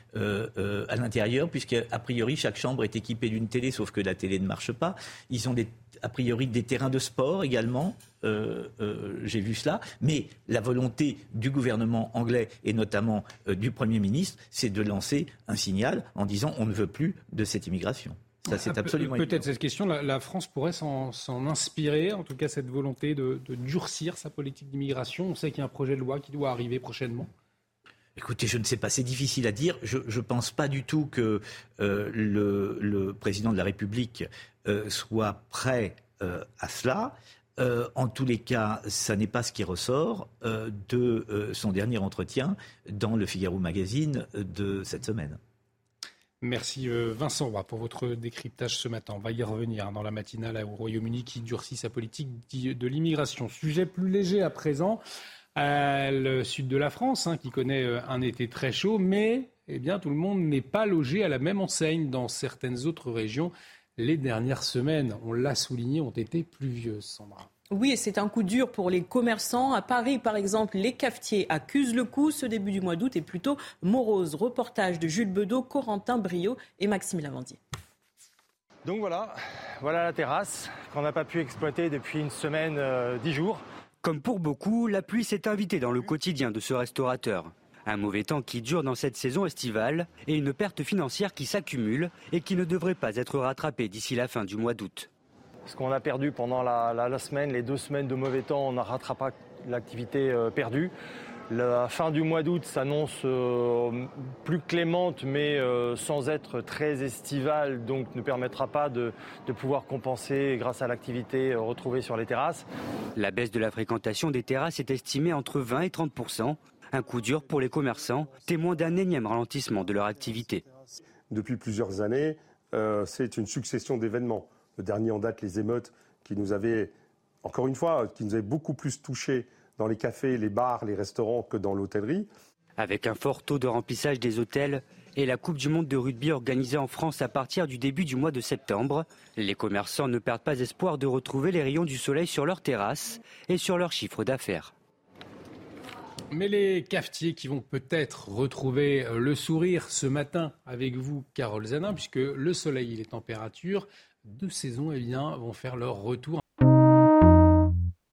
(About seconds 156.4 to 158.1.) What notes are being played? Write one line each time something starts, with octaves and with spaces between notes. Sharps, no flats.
C3 D#4
F2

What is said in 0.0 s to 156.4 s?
à l'intérieur, puisqu'à priori, chaque chambre est équipée d'une télé, sauf que la télé ne marche pas. Ils ont des a priori des terrains de sport également. Euh, euh, j'ai vu cela. Mais la volonté du gouvernement anglais et notamment euh, du Premier ministre, c'est de lancer un signal en disant on ne veut plus de cette immigration. Ça, c'est ah, absolument Peut-être cette question, la, France pourrait s'en inspirer, en tout cas cette volonté de, durcir sa politique d'immigration. On sait qu'il y a un projet de loi qui doit arriver prochainement. Écoutez, je ne sais pas, c'est difficile à dire. Je ne pense pas du tout que le, le, président de la République euh, soit prêt euh, à cela. Euh, en tous les cas, ça n'est pas ce qui ressort de son dernier entretien dans le Figaro Magazine de cette semaine. Merci Vincent pour votre décryptage ce matin. On va y revenir dans la matinale au Royaume-Uni qui durcit sa politique de l'immigration. Sujet plus léger à présent, le sud de la France hein, qui connaît un été très chaud, mais eh bien, tout le monde n'est pas logé à la même enseigne dans certaines autres régions les dernières semaines, on l'a souligné, ont été pluvieuses, Sandra. Oui, et c'est un coup dur pour les commerçants. À Paris, par exemple, les cafetiers accusent le coup. Ce début du mois d'août est plutôt morose. Reportage de Jules Bedeau, Corentin Brio et Maxime Lavandier. Donc voilà, voilà la terrasse qu'on n'a pas pu exploiter depuis une semaine, euh, dix jours. Comme pour beaucoup, la pluie s'est invitée dans le quotidien de ce restaurateur. Un mauvais temps qui dure dans cette saison estivale et une perte financière qui s'accumule et qui ne devrait pas être rattrapée d'ici la fin du mois d'août. Ce qu'on a perdu pendant la, semaine, les deux semaines de mauvais temps, on ne rattrape l'activité euh, perdue. La fin du mois d'août s'annonce euh, plus clémente, mais euh, sans être très estivale, donc ne permettra pas de, de pouvoir compenser grâce à l'activité retrouvée sur les terrasses. La baisse de la fréquentation des terrasses est estimée entre 20 et 30% un coup dur pour les commerçants, témoins d'un énième ralentissement de leur activité. Depuis plusieurs années, euh, c'est une succession d'événements. Le dernier en date, les émeutes, qui nous avaient, encore une fois, qui nous avaient beaucoup plus touchés dans les cafés, les bars, les restaurants que dans l'hôtellerie. Avec un fort taux de remplissage des hôtels et la Coupe du Monde de rugby organisée en France à partir du début du mois de septembre, les commerçants ne perdent pas espoir de retrouver les rayons du soleil sur leurs terrasses et sur leur chiffre d'affaires. Mais les cafetiers qui vont peut-être retrouver le sourire ce matin avec vous, Carole Zanin, puisque le soleil et les températures deux saisons eh bien, vont faire leur retour.